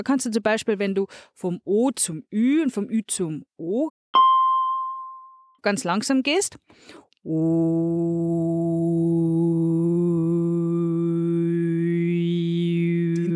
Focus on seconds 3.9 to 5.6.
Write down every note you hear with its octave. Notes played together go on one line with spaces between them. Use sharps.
C6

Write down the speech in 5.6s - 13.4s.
ganz langsam gehst. Den